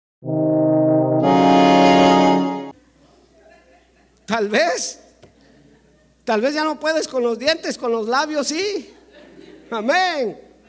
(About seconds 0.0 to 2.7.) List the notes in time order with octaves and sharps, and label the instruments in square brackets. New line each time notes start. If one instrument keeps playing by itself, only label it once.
[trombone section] C3 D#3
[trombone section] D3 F#3 C#4 [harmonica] D#4 F4 G#4